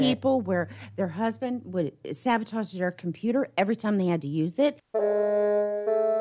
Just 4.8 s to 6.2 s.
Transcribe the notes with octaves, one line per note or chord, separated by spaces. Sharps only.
A3
G#3
A3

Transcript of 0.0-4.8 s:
people where their husband would sabotage their computer every time they had to use it.